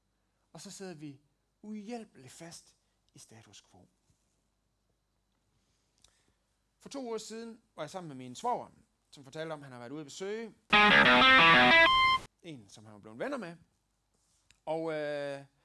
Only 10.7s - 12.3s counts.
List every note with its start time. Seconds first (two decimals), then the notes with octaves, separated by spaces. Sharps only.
10.73 G#3
10.91 C#2
11.05 B2
11.21 C4
11.38 E3
11.54 B2
11.71 E4
11.86 C6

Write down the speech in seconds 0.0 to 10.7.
Og så sidder vi uhjælpeligt fast i status quo. For to uger siden var jeg sammen med min svoger, som fortalte om, at han har været ude at besøge